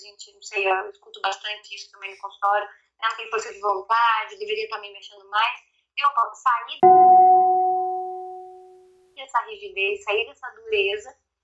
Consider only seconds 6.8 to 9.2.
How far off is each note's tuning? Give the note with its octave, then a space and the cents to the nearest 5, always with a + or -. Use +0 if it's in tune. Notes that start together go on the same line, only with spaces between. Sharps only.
F#4 -5 F#5 +0